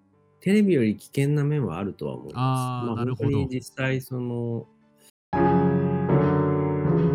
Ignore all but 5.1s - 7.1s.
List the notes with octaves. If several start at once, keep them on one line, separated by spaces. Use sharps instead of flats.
F#2 C#3 F3 G#5
F#2 D3 F#3 A#3
E2 C#3 F3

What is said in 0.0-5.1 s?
テレビより危険な面はあるとは思います。まあ、あーなるほど。本当に実際その、